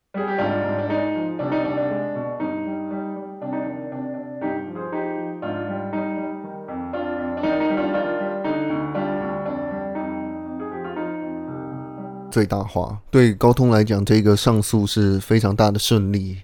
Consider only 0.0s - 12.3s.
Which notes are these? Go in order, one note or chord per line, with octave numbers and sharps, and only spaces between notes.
G3 G#4
G4
G#2 D4 F4
G#2
D4
G#3 D#4
F3
C2 D4
D#4
C2 D4
D4
G#3
B2
G2 D#4
G3
G3
G3
C3 D4
D#4
D#3 D4
C3 D4
C3 D4
G2 D#4 G4
F3
G#4 C5
F3 D#4 G4
F3
G#2 D4 F4
G3
G3 D#4
G3
D#3
F2
F2 D4 F4
F2
D4
D#3 D#4
D#4
G3
D4 F4
D#3 D4 F4
G3
D3 D#4
D2
G3 D4 F4
D2
F2 D4
G3
F2 D#4
F2
F2
G#4
F3 G4
F4
F3 D#4
F2
C2
C2
G3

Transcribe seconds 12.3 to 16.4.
最大化对高通来讲，这个上诉是非常大的胜利。